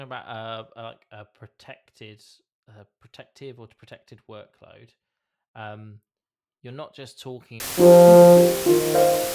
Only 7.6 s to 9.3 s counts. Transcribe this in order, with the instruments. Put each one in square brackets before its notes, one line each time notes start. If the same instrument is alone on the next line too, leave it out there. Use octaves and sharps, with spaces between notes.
[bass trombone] F3 [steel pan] D#4 G4 C5
[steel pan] A3
D#4 G4 C5
[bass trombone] D#3 [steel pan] F4
[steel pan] C5 F5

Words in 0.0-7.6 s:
about a, a like a protected, a protective or protected workload, um, you're not just talking